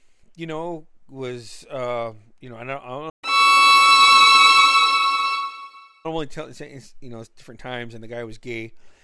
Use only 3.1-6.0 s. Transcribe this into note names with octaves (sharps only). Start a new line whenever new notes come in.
C#6 E6